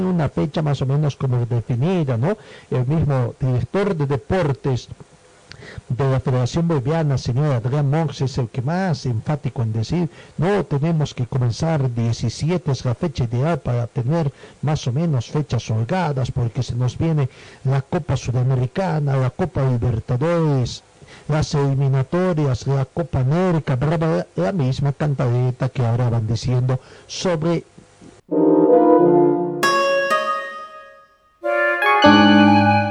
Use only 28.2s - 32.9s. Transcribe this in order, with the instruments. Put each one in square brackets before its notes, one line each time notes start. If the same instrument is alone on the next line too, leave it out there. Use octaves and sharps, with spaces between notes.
[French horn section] E3 F3 D4 D#4 G4 A#4
A#3 D#4 F4 B4
D3 F3 F4
[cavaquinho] C#5
D#5
[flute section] F4 C#5 D5
[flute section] F#4 G#4 [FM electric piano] G#5 C#6
[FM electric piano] G#2 D4 F#6 [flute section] G5 G#5